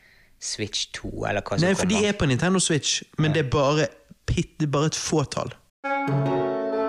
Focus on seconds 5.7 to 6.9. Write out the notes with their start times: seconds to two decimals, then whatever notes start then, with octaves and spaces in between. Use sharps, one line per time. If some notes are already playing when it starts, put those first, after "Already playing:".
5.84 C#4
6.07 C#3 A3
6.26 C#4 F#4 A#4
6.72 A3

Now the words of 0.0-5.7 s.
Switch 2, eller hva som Nei, for de er på Nintendo Switch, men det er bare, det er bare et fåtall.